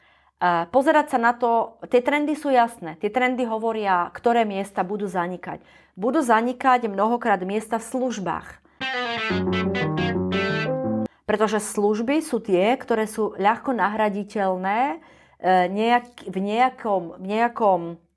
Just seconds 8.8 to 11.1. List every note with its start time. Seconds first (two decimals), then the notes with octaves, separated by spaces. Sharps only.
8.81 C4
8.93 B3
9.05 A#3
9.18 A3
9.30 F#2 G#3
9.47 F#2
9.53 A3
9.64 G3
9.75 B3
9.81 D#3
9.98 F#2 A#3
10.15 F#2
10.32 G3 A3
10.49 D#3
10.66 C4
10.83 A2